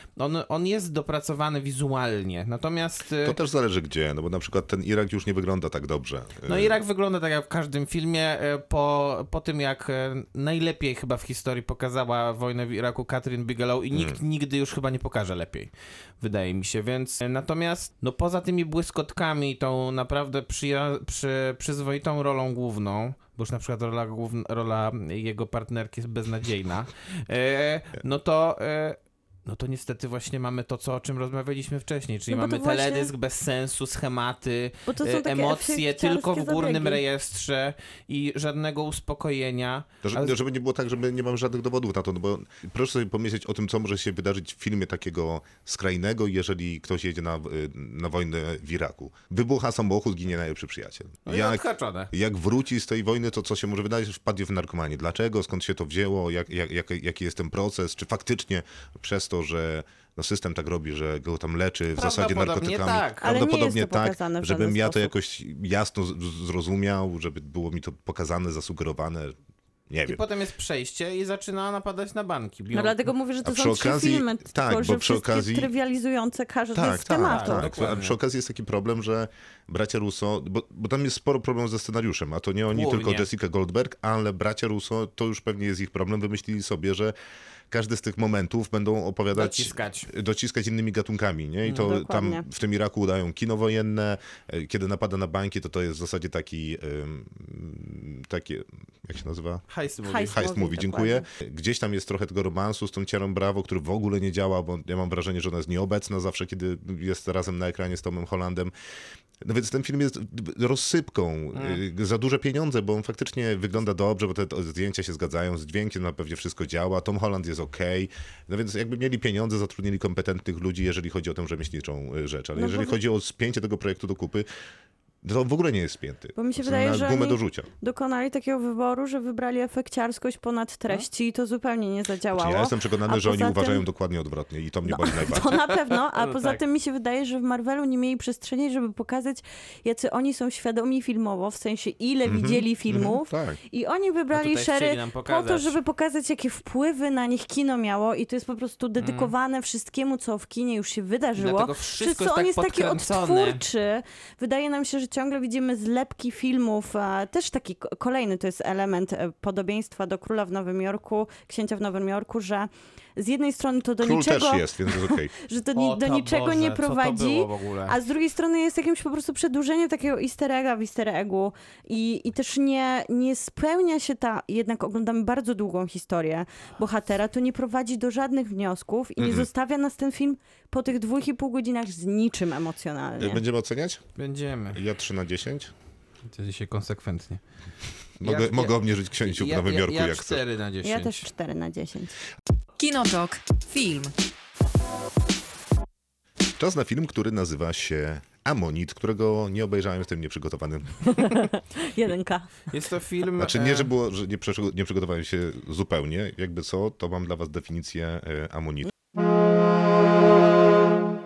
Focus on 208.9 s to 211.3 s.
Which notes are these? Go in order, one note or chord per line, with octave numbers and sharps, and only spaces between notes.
F3 G#3